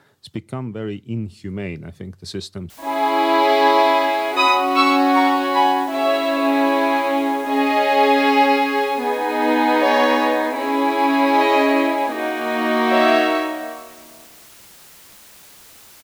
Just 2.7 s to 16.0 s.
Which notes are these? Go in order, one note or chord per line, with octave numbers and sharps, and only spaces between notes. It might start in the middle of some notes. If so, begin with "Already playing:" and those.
C#4 E4 G#4
C#4 F#4 B5 D#6
C#6 E6
A#5 C#6
G#5 B5
C#4 E4 G#4 C#5 E5
C#4 G#4 D#5
B3 D#4 G#4
C#5
C#4 E4 G#4
D#5
A#3 D#4 F#4
C#5 E5